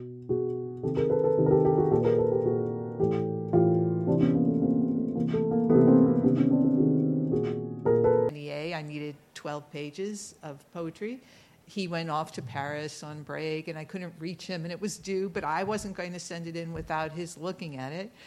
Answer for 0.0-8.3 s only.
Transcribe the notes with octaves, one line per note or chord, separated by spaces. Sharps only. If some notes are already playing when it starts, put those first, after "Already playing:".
Already playing: B2
B2 F#4 G#4
C3 D#3 G4 A4
G#4 A#4
A4 B4
A4 B4
C3 D#3
A#4
G4 A4
G4 A4
F#4 G#4
A#2 G4 A4
B4
G#4 A#4
A4 B4
G4 A4
A#2 F#4 G#4
A2 E3 G4 A4
A2 E3 F4 G4
C3 E3 C4 D4
B3 C#4
A#3
A3 B3
C3 E3 A#3 C4
A3 B3
A3
C3 E3 A#3
A3
A#3
C3 E3 A3 B3
A#3 C4
A#3 C4
C3 D#3 B3 C#4
B3 C#4
C4 D4
C4 D4
C3 D#3 F#4 G#4
A#2 F#4 G#4
A#2 G#4 A#4
A4 B4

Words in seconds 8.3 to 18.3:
NEA. I needed 12 pages of poetry he went off to Paris on break and I couldn't reach him and it was due, but I wasn't going to send it in without his looking at it.